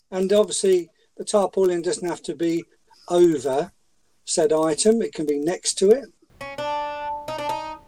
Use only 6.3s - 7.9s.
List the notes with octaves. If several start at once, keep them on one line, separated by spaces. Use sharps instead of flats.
C#4
D4
D#4
D4
D#4